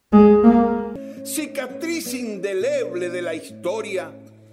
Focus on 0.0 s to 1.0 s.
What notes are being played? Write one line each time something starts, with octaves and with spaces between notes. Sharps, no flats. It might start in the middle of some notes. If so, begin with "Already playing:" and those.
G#3
A#3